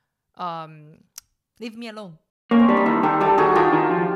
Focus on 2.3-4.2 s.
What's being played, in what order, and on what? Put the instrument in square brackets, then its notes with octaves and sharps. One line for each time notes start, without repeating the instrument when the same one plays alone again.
[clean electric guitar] A#3 [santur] C#4
[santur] C4
[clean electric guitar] G3 [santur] D4
[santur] D#4
[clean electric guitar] D#3 [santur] E4
[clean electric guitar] D#3 [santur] G4 A4
[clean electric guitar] G3 [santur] G4 A4
[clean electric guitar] D#3 [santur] F#4 G#4
[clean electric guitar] D#3 [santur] F4 G4
[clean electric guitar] D#3
F3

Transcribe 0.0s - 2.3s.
嗯 Leave me alone。